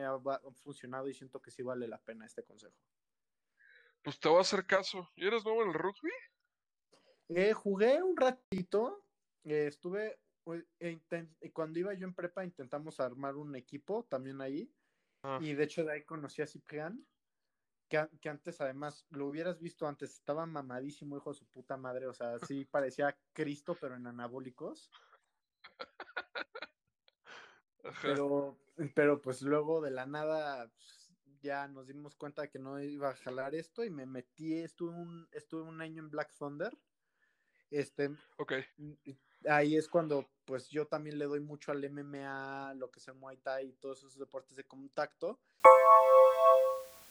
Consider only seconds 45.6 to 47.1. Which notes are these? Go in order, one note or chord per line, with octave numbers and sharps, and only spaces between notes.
C5 E5 A5 C#6